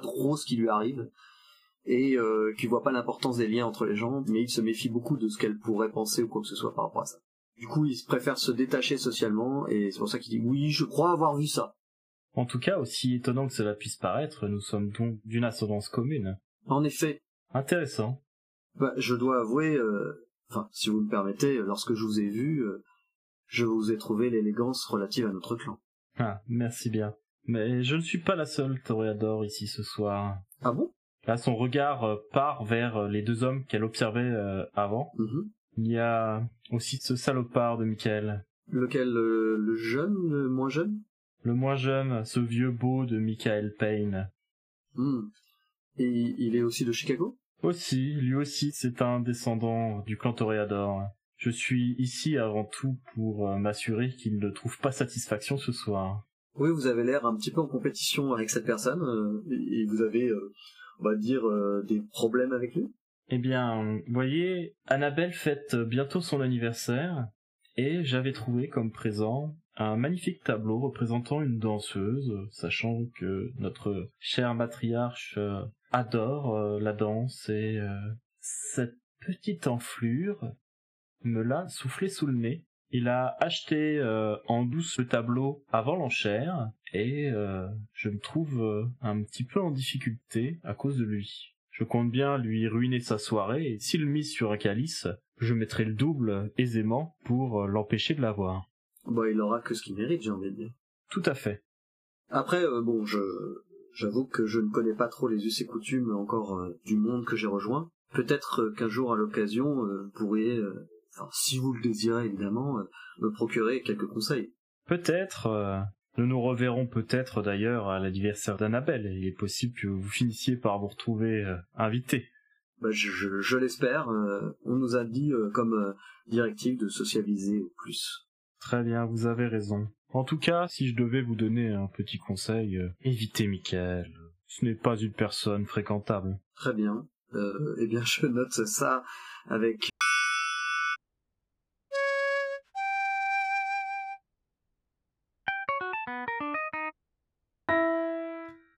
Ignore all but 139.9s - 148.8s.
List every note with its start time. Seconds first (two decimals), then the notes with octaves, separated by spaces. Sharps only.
140.01 D6 E6 F#6 C#7 D#7
141.92 C#5
142.75 G5
145.48 G5
145.69 C#5
145.81 F#4
145.93 A5
146.07 B3
146.28 A#4
146.40 D4
146.54 D#5
146.73 D#4
147.69 E4 A#6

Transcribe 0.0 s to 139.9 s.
trop ce qui lui arrive et euh, qui voit pas l'importance des liens entre les gens, mais il se méfie beaucoup de ce qu'elle pourrait penser ou quoi que ce soit par rapport à ça. Du coup, il préfère se détacher socialement et c'est pour ça qu'il dit oui, je crois avoir vu ça. En tout cas, aussi étonnant que cela puisse paraître, nous sommes donc d'une ascendance commune. En effet, Intéressant. bah, je dois avouer, euh, enfin, si vous me permettez, lorsque je vous ai vu, euh, je vous ai trouvé l'élégance relative à notre clan. Ah, merci bien. Mais je ne suis pas la seule toréador ici ce soir. Ah bon? Là, son regard euh, part vers euh, les deux hommes qu'elle observait euh, avant. Mhm. Il y a aussi ce salopard de Michael. Lequel, euh, le jeune, le moins jeune? Le moins jeune, ce vieux beau de Michael Payne. Hmm. Et il est aussi de Chicago? Aussi, lui aussi, c'est un descendant du clan Toréador. Je suis ici avant tout pour euh, m'assurer qu'il ne trouve pas satisfaction ce soir. Oui, vous avez l'air un petit peu en compétition avec cette personne, euh, et vous avez, euh, on va dire, euh, des problèmes avec lui? Eh bien, voyez, Annabelle fête bientôt son anniversaire, et j'avais trouvé comme présent un magnifique tableau représentant une danseuse, sachant que notre chère matriarche adore euh, la danse, et euh, cette petite enflure me l'a soufflé sous le nez. Il a acheté euh, en douce le tableau avant l'enchère, et euh, je me trouve euh, un petit peu en difficulté à cause de lui. Je compte bien lui ruiner sa soirée, et s'il mise sur un calice, je mettrai le double aisément pour euh, l'empêcher de l'avoir. Bah, il aura que ce qu'il mérite, j'ai envie de dire. Tout à fait. Après, euh, bon, je j'avoue que je ne connais pas trop les us et coutumes encore euh, du monde que j'ai rejoint. Peut-être euh, qu'un jour, à l'occasion, vous pourriez, enfin, si vous le désirez évidemment, me procurer quelques conseils. Peut-être. nous nous reverrons peut-être d'ailleurs à l'anniversaire d'Annabelle. Il est possible que vous finissiez par vous retrouver invité. Bah, je, je, je l'espère. on nous a dit comme directive de socialiser au plus. Très bien, vous avez raison. En tout cas, si je devais vous donner un petit conseil, euh, évitez Michael. Ce n'est pas une personne fréquentable. Très bien. Euh, eh bien, je note ça avec